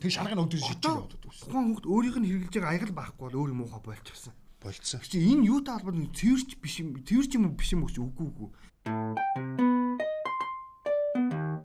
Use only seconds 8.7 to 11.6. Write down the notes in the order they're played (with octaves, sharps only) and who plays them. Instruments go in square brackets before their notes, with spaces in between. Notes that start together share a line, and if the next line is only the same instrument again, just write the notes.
[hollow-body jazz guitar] A2
G5
C3
B3
D#5
C6
C6
D5
B3
D#2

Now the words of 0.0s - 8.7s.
Тэг шанагын өдөөс шийдэж Одоо яваад байсан. тухайн хүүхд өөрийнх нь хэрэгжилж байгаа аягал байхгүй бол өөр муухай болчихсон. Болцсон. Чи энэ юу таалбар нэг цэвэрч биш юм цэвэрч юм биш юм гэж үгүй үгүй.